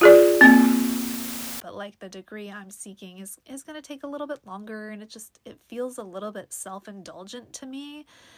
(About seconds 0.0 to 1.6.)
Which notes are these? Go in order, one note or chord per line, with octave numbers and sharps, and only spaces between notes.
F4 G#4 D5
A#3 C4